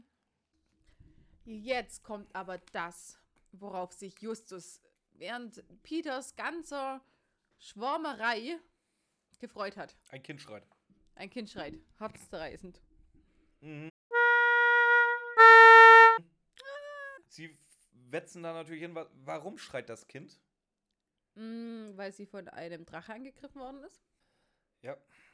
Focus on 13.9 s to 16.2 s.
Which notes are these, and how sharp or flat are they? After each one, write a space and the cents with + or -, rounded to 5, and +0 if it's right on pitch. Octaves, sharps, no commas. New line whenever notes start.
A#4 +40
A#4 -45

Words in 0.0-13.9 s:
Jetzt kommt aber das, worauf sich Justus während Peters ganzer Schwärmerei gefreut hat. Ein Kind schreit. Ein Kind schreit, herzzerreißend.